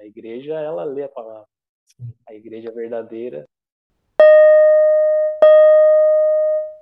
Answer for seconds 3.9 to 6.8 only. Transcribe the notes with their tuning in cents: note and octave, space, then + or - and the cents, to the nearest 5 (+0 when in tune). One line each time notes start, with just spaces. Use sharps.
D#5 -20
D#5 -15